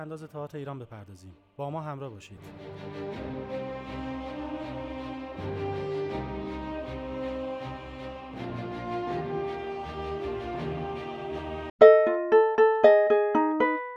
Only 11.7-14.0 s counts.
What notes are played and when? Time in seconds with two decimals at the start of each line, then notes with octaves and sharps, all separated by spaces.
11.81 A4 D#5
12.06 F4
12.32 A4
12.58 A4
12.83 G#4 D#5
13.10 G#4
13.35 D#4
13.60 B4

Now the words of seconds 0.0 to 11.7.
انداز تئاتر ایران بپردازیم. با ما همراه باشید.